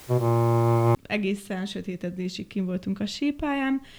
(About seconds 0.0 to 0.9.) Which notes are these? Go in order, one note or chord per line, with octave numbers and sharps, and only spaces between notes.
B2
A#2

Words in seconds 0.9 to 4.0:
egészen sötétedésig kim voltunk a sípáján.